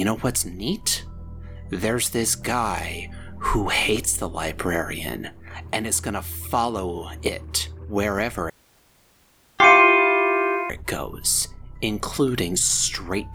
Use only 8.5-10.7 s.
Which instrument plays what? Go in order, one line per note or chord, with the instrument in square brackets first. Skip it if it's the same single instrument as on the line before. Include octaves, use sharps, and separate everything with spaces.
[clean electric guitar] E4 G4 [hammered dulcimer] F4 [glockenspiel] C7 C#7 D#7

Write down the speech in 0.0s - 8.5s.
know what's neat? There's this guy who hates the librarian and is gonna follow it wherever